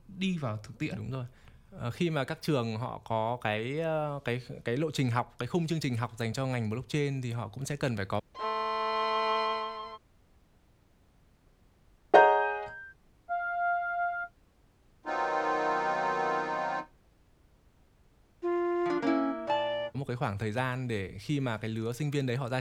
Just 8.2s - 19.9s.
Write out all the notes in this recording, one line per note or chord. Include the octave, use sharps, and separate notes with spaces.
A3 C6
G#4 C#5 D#5 F#5 A#5 G6
F5
D#3 F#3 B3 C4 D#4 F4
F4
F3 D4
A#3 C#4 E4
A#2 D5 A5